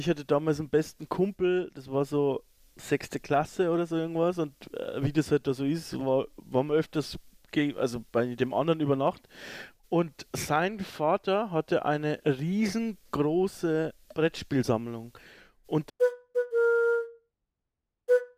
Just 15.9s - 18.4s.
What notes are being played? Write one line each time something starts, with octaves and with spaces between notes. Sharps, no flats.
B4
B4
A#4
B4